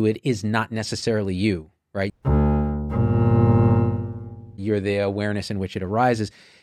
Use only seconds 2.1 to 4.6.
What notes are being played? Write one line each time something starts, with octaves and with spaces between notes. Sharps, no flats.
D2
G1 A#2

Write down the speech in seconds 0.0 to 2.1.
It is not necessarily you, right?